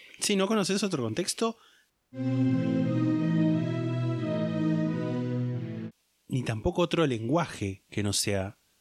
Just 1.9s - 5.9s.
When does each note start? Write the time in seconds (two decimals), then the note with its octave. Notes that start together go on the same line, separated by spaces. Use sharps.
2.11 B2 C4 C5
2.45 A2 E3 C4 C5
2.79 B2 D#4 D#5
3.13 A2 E3 D#4 D#5
3.47 B2 E4 E5
3.81 B2 E4 E5
4.14 A2 E3 D#4 D#5
4.48 A2 E3 D#4 D#5
4.82 B2 B3 B4
5.16 B2
5.50 A2 E3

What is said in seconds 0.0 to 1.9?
Si no conoces otro contexto,